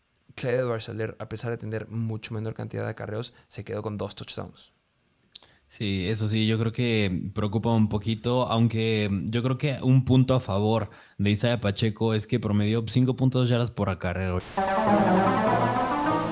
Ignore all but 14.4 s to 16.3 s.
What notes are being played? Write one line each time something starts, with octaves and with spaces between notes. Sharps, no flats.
G3
G3
A3
A2 E3 G#3
G3
F#3
G3
C4
A3
A#2 F3 B3
B3
C4
D4
A2 E3 D#4